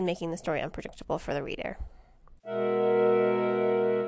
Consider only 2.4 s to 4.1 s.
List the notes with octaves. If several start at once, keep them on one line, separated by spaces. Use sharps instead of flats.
B2 G#3 A#4 E5 F#5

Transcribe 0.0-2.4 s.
making the story unpredictable for the reader.